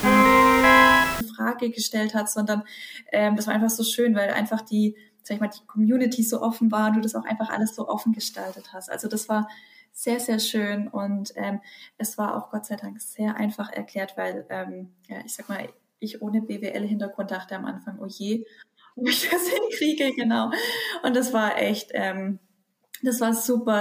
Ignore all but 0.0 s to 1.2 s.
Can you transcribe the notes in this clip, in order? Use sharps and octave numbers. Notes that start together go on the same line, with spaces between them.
G#3 C4
A#4
E5 G#5 B5
E6